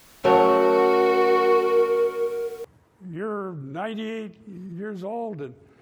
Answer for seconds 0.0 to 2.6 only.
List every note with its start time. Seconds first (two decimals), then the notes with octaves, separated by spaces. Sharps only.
0.24 C#3 F#3 A3 F#4 A#4